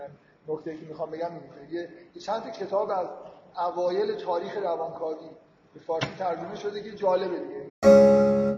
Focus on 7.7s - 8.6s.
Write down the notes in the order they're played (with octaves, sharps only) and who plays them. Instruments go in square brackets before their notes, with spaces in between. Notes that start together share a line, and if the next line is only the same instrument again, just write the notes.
[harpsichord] C#2 G2 C#3 C#4 C#6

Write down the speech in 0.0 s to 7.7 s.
من نکته که می‌خوام بگم اینه یه چند تا کتاب از اوایل تاریخ روانکاوی به فارسی ترجمه شده که جالبه دیگه.